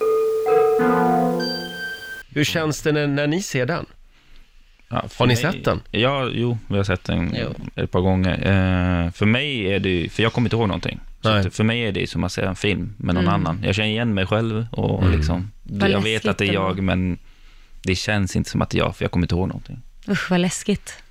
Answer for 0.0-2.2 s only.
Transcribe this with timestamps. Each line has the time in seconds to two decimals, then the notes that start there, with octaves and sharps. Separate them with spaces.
0.01 A4
0.46 A4 A#4 F#5
0.79 F3 B3
1.39 G6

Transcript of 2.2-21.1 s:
Hur känns det när, när ni ser den? Ja, för Har ni mig- sett den? Ja, jo, vi har sett den Jo. ett par gånger. Eh, för mig är det ju, för jag kommer inte ihåg någonting. Så Nej. att för mig är det som att se en film med någon Mm. annan. Jag känner igen mig själv och Mm. liksom, Vad jag vet läskigt att det är jag, men det känns inte som att det är jag, för jag kommer inte ihåg någonting. Usch, vad läskigt.